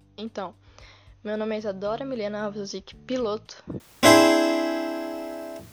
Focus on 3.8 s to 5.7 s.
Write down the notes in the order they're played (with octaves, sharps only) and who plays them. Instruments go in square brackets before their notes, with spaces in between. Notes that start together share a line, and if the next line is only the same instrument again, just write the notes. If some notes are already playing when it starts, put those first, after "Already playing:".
[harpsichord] C4 D4 E4 G#4 C5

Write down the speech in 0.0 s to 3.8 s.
Então, meu nome é Isadora Milena Alves piloto.